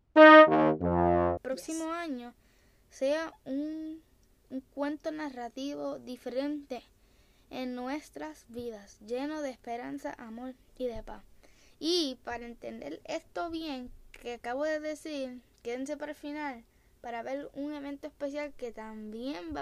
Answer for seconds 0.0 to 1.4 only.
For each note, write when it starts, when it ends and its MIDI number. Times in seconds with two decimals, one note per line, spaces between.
0.16 0.42 63
0.47 0.70 39
0.81 1.34 41